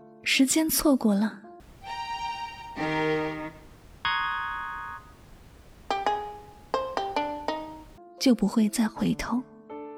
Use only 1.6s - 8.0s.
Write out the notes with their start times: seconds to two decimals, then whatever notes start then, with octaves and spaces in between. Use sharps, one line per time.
1.84 G5 A#5
2.78 D#3 G4 A#4
4.05 A#5 C6 C#6 D#6 F#6 G#6
5.90 G4
6.06 G#4
6.74 C5
6.97 G4
7.16 D4
7.48 D#4